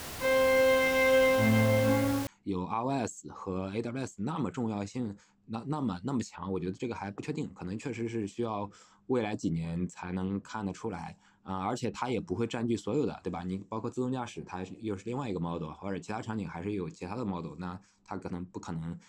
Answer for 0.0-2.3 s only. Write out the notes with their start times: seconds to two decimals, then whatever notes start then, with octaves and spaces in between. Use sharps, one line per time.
0.22 C4 C5
1.37 A2 A3
1.86 C#4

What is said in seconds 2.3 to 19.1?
有 iOS 和 AWS 那么重要性，那那么那么强，我觉得这个还不确定，可能确实是需要未来几年才能看得出来啊。而且它也不会占据所有的，对吧？你包括自动驾驶，它又是另外一个 model，或者其他场景还是有其他的 model，那它可能不可能。